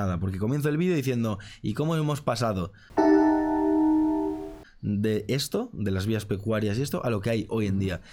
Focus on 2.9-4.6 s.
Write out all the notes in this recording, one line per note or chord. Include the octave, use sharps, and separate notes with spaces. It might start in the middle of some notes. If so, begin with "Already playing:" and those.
D#4 G4 E5 F#5 A5 A#5